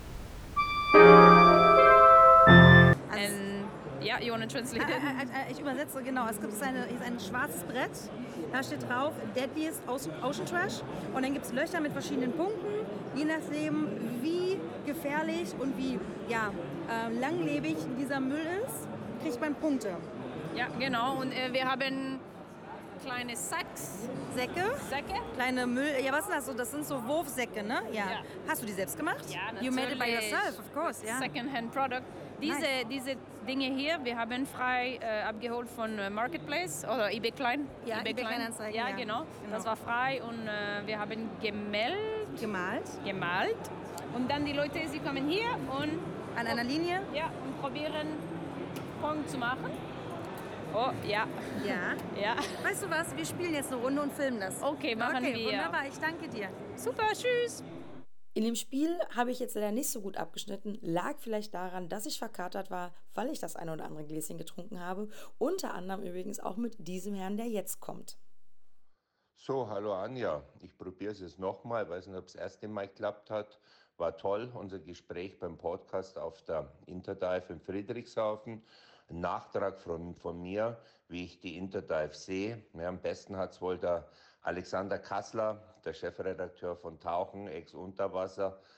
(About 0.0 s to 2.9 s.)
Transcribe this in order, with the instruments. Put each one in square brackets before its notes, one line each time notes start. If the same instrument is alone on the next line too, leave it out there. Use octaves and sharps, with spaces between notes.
[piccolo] D6
[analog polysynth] F3 D#4 [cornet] C#4 [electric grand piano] G4 G#4 D#5
[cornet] E5
[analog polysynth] C5
[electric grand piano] F2 C3 F3 [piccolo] A6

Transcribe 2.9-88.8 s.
Also- and yeah, you want to translate it? ä- ä- Ich übersetze genau. Es gibt eine, ist ein schwarzes Brett. Da steht drauf Deadliest Ocean Trash. Und dann gibt es Löcher mit verschiedenen Punkten. Je nachdem, wie gefährlich und wie ja, äh, langlebig dieser Müll ist, kriegt man Punkte. Ja, genau. Und äh, wir haben kleine Sacks, Säcke, Säcke. kleine Müll. Ja, was sind das so? Das sind so Wurfsäcke, ne? Ja. Ja. Hast du die selbst gemacht? Ja, You made it by natürlich. yourself, of course, ja. Second-hand Product. Diese, Nice. diese Dinge hier, wir haben frei äh, abgeholt von äh, Marketplace oder eBay Klein. Ja, eBay Kleinanzeigen, Ja, ja. genau. Genau. Das war frei und äh, wir haben gemeldet, Gemalt. gemalt. Und dann die Leute, sie kommen hier und, An einer Linie. ja, und probieren Punkt zu machen. Oh, ja, Ja. ja. Weißt du was? Wir spielen jetzt eine Runde und filmen das. Okay, machen okay, wir. Wunderbar, ich danke dir. Super, tschüss. In dem Spiel habe ich jetzt leider nicht so gut abgeschnitten. Lag vielleicht daran, dass ich verkatert war, weil ich das eine oder andere Gläschen getrunken habe. Unter anderem übrigens auch mit diesem Herrn, der jetzt kommt. So, hallo Anja. Ich probiere es jetzt nochmal. Weiß nicht, ob es das erste Mal geklappt hat. War toll, unser Gespräch beim Podcast auf der Interdive in Friedrichshafen. Ein Nachtrag von, von mir, wie ich die Interdive sehe. Ja, am besten hat es wohl der Alexander Kassler, der Chefredakteur von Tauchen, Ex-Unterwasser,